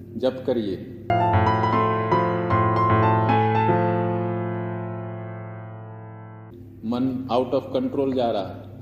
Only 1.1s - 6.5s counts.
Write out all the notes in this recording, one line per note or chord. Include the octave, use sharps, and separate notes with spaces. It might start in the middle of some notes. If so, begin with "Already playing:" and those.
Already playing: A2 F3 F5
A5
A2
B5
B5
A3 C6
F3 B5
A2 C6
C6
A2
A5
A3 G#5
A5
F3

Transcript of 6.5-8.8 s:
मन आउट ऑफ़ कंट्रोल जा रहा है।